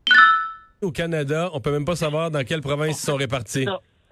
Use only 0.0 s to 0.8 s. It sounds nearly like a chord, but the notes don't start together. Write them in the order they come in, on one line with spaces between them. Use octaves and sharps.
G7 F#6 A6 E6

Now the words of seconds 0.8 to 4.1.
au Canada, on peut même pas savoir dans quelle province ils sont répartis. non.